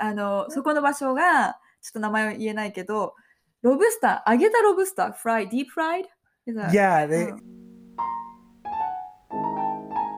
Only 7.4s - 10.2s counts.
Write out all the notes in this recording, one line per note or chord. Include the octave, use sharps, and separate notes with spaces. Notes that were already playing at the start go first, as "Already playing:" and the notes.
Already playing: F#3 A#3
A#5 C6
G#5
A5
F#5 G#5
D#3 G#3 C4 E4 A5
A#5
G5 A5
A5
G#5 A#5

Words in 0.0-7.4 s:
あの、そこの場所が、ちょっと名前は言えないけど、ロブスター、揚げたロブスター、fried, deep fried? Is that- yeah they Oh.